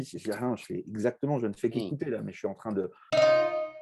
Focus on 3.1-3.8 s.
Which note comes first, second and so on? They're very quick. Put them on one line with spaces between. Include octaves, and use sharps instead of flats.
D#4 D#5 F4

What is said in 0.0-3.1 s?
Je, rien, je fais exactement, je ne fais mmh. qu'écouter là, mais je suis en train de,